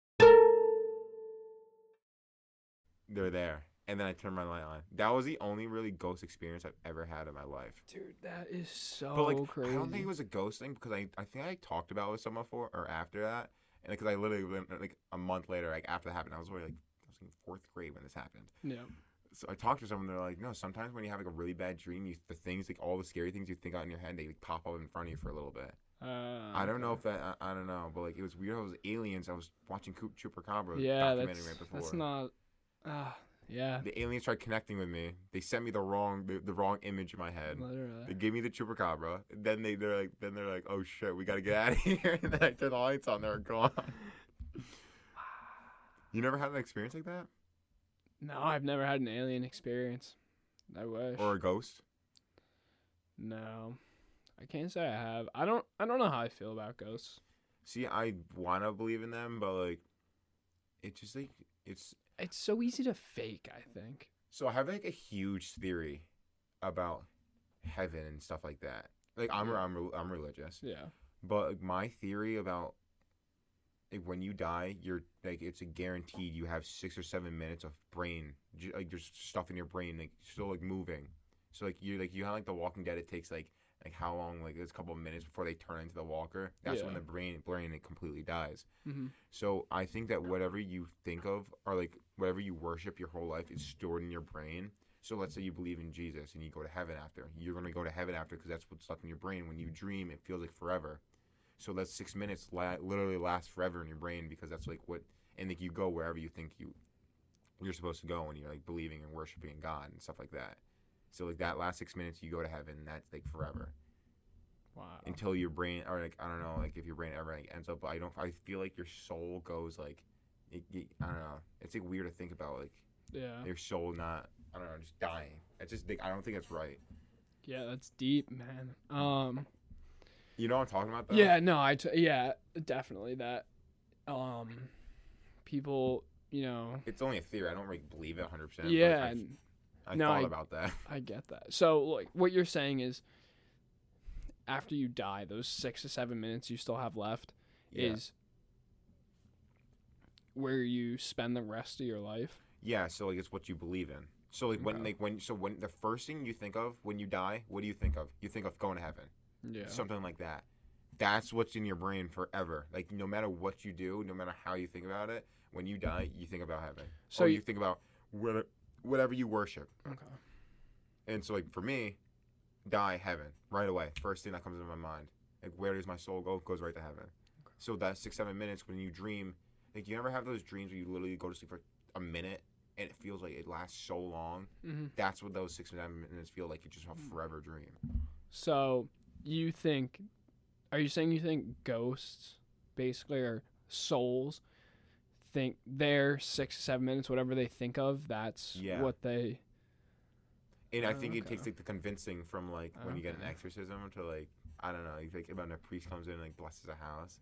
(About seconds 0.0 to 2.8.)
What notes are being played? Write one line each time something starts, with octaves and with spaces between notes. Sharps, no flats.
A4 A#4